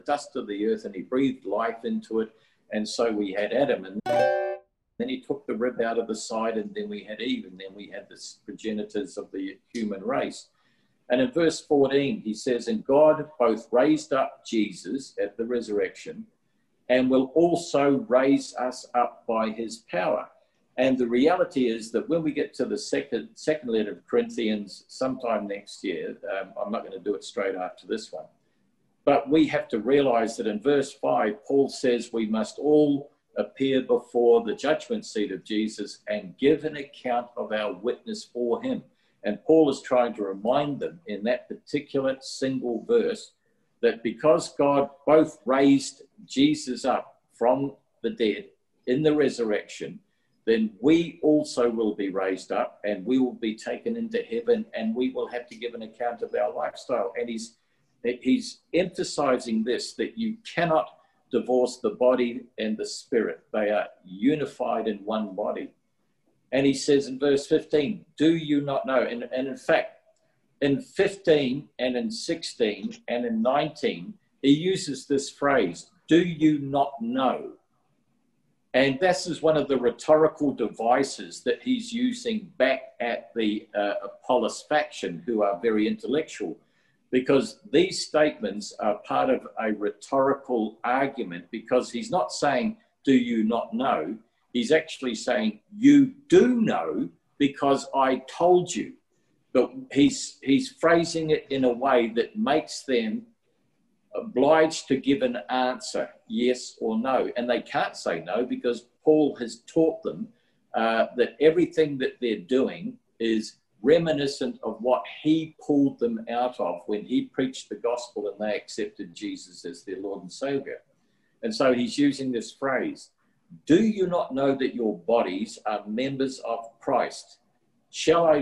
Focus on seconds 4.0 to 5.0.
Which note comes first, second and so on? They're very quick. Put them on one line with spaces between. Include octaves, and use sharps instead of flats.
F#4 D5 E4 G5 C5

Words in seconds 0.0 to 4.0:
dust of the earth and he breathed life into it. And so we had Adam, and